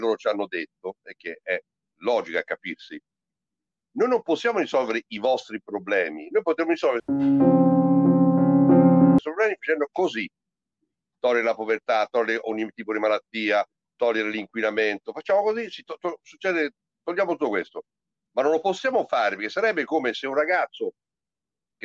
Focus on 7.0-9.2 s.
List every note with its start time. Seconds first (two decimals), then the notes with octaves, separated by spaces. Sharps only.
7.08 C#3
7.40 F3 C4
7.72 C#3
8.05 F3 C4
8.37 C#3
8.69 F3 C4
9.01 C#3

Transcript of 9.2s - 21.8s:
i vostri problemi facendo così, togliere la povertà, togliere ogni tipo di malattia, togliere l'inquinamento, facciamo così, to- to- succede, togliamo tutto questo. Ma non lo possiamo fare perché sarebbe come se un ragazzo che